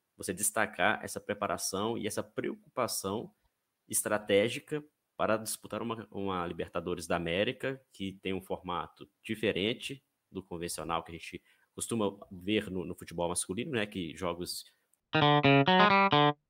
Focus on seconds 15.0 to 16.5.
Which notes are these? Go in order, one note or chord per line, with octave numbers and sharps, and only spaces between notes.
D#3
D3
C#3
F#3
G#3
G3
D3